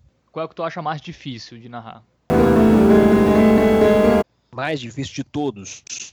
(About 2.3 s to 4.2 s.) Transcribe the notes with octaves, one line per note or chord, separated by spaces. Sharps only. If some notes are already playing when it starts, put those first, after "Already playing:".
Already playing: E1 D2 C3 E3 B3
A#3
A3
G3
G#3
G#3
G#3
A3
A3
G#3
A#3